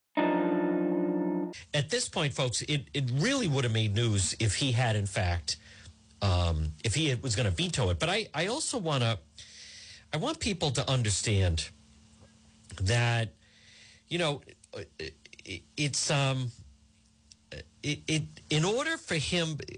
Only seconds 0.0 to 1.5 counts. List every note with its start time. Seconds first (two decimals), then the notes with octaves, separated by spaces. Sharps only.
0.17 F#2 F3 D4 D#4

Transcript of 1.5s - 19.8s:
At this point, folks, it, it really would have made news if he had, in fact, um, if he was going to veto it. But I, I also want to, I want people to understand that, you know, it, it's, um, it, it, in order for him,